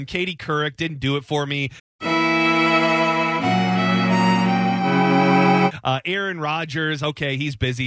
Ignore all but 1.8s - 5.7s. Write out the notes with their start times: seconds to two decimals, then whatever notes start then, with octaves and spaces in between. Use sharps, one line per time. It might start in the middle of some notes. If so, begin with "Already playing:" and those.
2.01 E3 A#3 E4 E5
3.41 A#2 F#3 A#3 C#4 F#5
3.76 E5
4.11 A#5
4.47 G5
4.82 C#3 F#3 C#4 E4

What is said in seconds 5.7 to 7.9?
Uh, Aaron Rodgers, okay, he's busy.